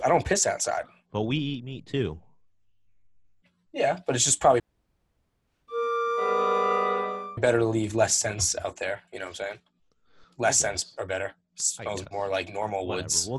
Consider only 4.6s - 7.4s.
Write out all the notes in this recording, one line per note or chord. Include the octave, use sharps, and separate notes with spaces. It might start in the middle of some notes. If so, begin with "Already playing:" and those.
A#4 D6
G3 G#3 B3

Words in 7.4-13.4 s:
better to leave less sense out there you know what i'm saying? Less sense are better I smells more like normal Whatever. woods We'll